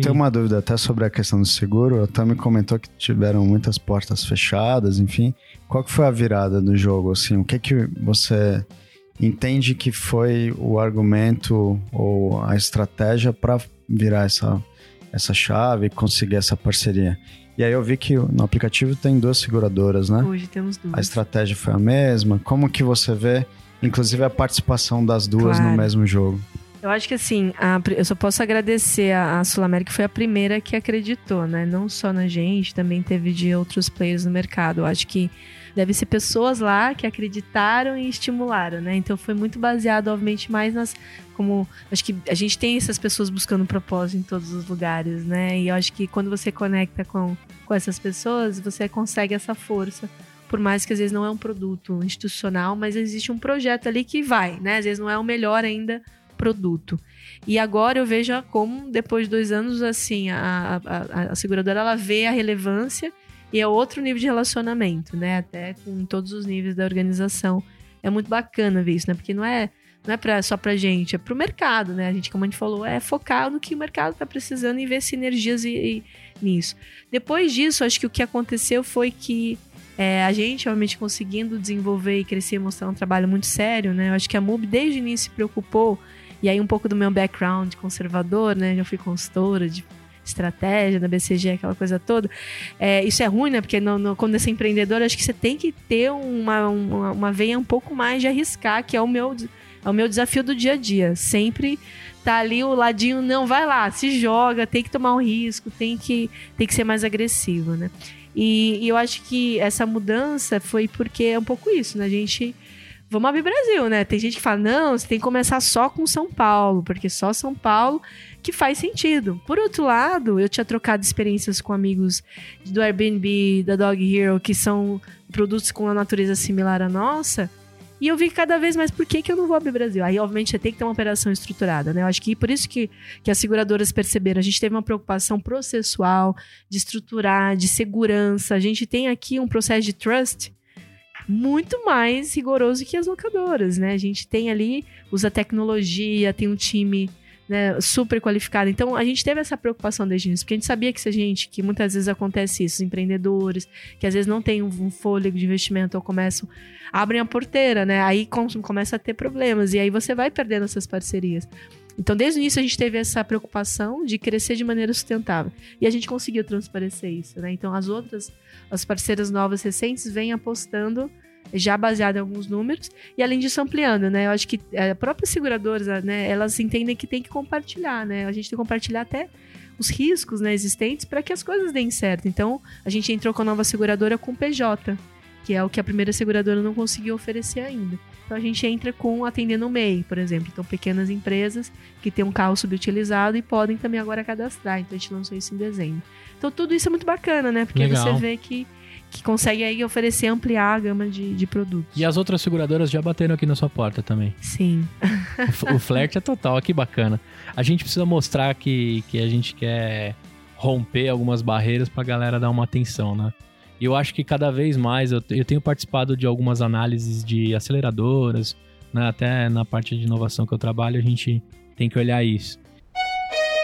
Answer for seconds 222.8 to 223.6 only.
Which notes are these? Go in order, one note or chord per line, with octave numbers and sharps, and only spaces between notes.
F#5
D#5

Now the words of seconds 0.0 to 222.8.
tenho uma dúvida até sobre a questão do seguro. A Tami comentou que tiveram muitas portas fechadas, enfim. Qual que foi a virada do jogo, assim? O que que você entende que foi o argumento ou a estratégia para virar essa, essa chave e conseguir essa parceria? E aí eu vi que no aplicativo tem duas seguradoras, né? Hoje temos duas. A estratégia foi a mesma? Como que você vê, inclusive, a participação das duas Claro. no mesmo jogo? Eu acho que assim, a eu só posso agradecer a, a Sul América, foi a primeira que acreditou, né? Não só na gente, também teve de outros players no mercado. Eu acho que deve ser pessoas lá que acreditaram e estimularam, né? Então foi muito baseado, obviamente, mais nas. Como. Acho que a gente tem essas pessoas buscando propósito em todos os lugares, né? E eu acho que quando você conecta com, com essas pessoas, você consegue essa força. Por mais que às vezes não é um produto institucional, mas existe um projeto ali que vai, né? Às vezes não é o melhor ainda produto. E agora eu vejo como, depois de dois anos, assim, a, a, a seguradora ela vê a relevância e é outro nível de relacionamento, né? Até com todos os níveis da organização. É muito bacana ver isso, né? Porque não é, não é pra, só pra gente, é pro mercado, né? A gente, como a gente falou, é focar no que o mercado tá precisando e ver sinergias e, e nisso. Depois disso, acho que o que aconteceu foi que é, a gente, obviamente, conseguindo desenvolver e crescer e mostrar um trabalho muito sério, né? Eu acho que a MUB desde o início se preocupou e aí um pouco do meu background conservador, né? Já fui consultora de estratégia da BCG, aquela coisa toda. É, isso é ruim, né? Porque no, no- quando você é empreendedor, acho que você tem que ter uma, uma, uma veia um pouco mais de arriscar, que é o meu, é o meu desafio do dia a dia. Sempre tá ali o ladinho, não, vai lá, se joga, tem que tomar um risco, tem que, tem que ser mais agressivo, né? E, e eu acho que essa mudança foi porque é um pouco isso, né? A gente vamos abrir Brasil, né? Tem gente que fala, não, você tem que começar só com São Paulo, porque só São Paulo que faz sentido. Por outro lado, eu tinha trocado experiências com amigos do Airbnb, da Dog Hero, que são produtos com uma natureza similar à nossa, e eu vi cada vez mais por que, que eu não vou abrir Brasil. Aí, obviamente, tem que ter uma operação estruturada, né? Eu acho que por isso que, que as seguradoras perceberam. A gente teve uma preocupação processual, de estruturar, de segurança. A gente tem aqui um processo de trust muito mais rigoroso que as locadoras, né? A gente tem ali, usa tecnologia, tem um time né, super qualificado. Então, a gente teve essa preocupação desde o início, porque a gente sabia que se a gente, que muitas vezes acontece isso, empreendedores, que às vezes não tem um, fôlego de investimento ou começam, abrem a porteira, né? Aí com- começa a ter problemas, e aí você vai perdendo essas parcerias. Então, desde o início, a gente teve essa preocupação de crescer de maneira sustentável. E a gente conseguiu transparecer isso, né? Então, as outras, as parceiras novas recentes vêm apostando já baseado em alguns números e além disso ampliando, né? Eu acho que é, próprias seguradoras, né, elas entendem que tem que compartilhar, né? A gente tem que compartilhar até os riscos, né, existentes para que as coisas deem certo. Então, a gente entrou com a nova seguradora com PJ, que é o que a primeira seguradora não conseguiu oferecer ainda. Então a gente entra com atendendo o MEI, por exemplo. Então, pequenas empresas que têm um carro subutilizado e podem também agora cadastrar. Então a gente lançou isso em dezembro. Então tudo isso é muito bacana, né? Porque Legal. você vê que, que consegue aí oferecer, ampliar a gama de, de produtos. E as outras seguradoras já bateram aqui na sua porta também. Sim. O O flerte é total, que bacana. A gente precisa mostrar que, que a gente quer romper algumas barreiras pra galera dar uma atenção, né? E eu acho que cada vez mais, eu, eu tenho participado de algumas análises de aceleradoras, né? até na parte de inovação que eu trabalho, a gente tem que olhar isso.